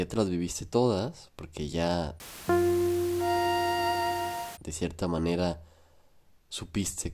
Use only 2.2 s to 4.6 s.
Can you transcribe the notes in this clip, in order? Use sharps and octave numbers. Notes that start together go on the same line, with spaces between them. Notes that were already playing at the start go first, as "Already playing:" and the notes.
F#2 F4
F5 A#5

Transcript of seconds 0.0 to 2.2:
ya te las viviste todas, porque ya